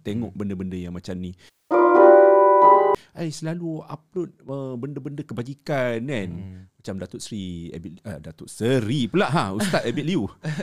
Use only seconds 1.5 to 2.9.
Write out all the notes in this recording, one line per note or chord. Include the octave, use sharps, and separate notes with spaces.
D#4 F4 B4 D5
F#4 G4 B4 D5
G#3 G4 B5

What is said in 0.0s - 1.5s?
tengok benda-benda yang macam ni